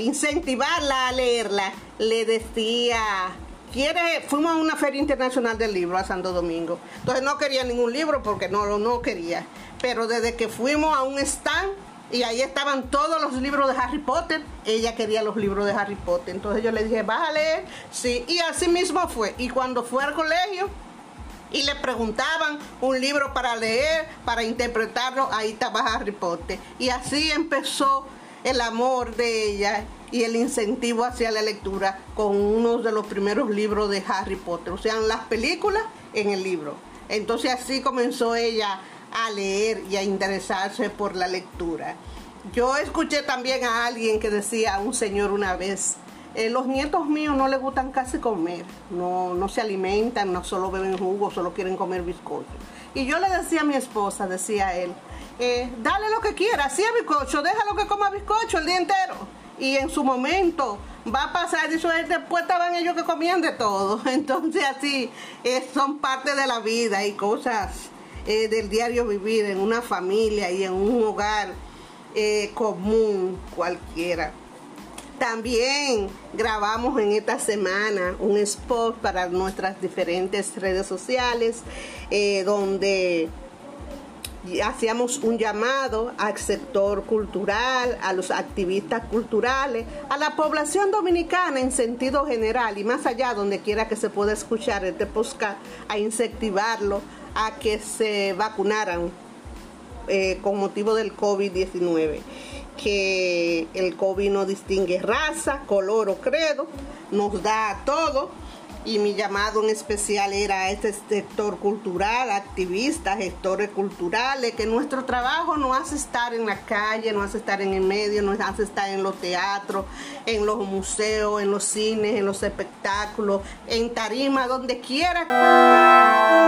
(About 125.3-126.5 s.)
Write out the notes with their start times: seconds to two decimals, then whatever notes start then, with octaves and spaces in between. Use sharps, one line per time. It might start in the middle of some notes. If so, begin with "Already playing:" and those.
Already playing: B3 E5 G5
125.41 F4
125.70 A4
125.99 A3
126.29 E4